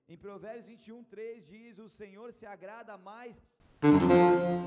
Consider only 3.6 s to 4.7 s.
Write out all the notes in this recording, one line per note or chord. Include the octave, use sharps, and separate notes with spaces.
D3
F#2
F2
F3